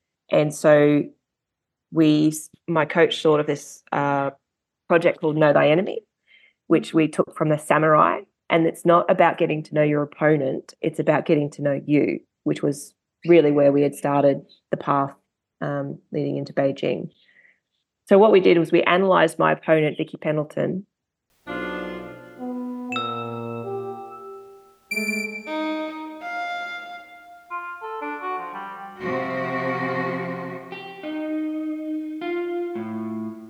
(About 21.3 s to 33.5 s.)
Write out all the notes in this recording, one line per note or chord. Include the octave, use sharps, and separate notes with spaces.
B1 F3 D4 F4
B3
A#2 E6 E7
G4
G#3 A3 D7
D#4
F5
F4
A4
D4
F#4
F3
G3
C3 F3 F#4
G4
D#4
F4
A2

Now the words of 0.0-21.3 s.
and so we, my coach thought of this uh, project called Know Thy Enemy, which we took from the samurai and it's not about getting to know your opponent, it's about getting to know you, which was really where we had started the path um, leading into Beijing. So, what we did was we analysed my opponent, Vicky Pendleton,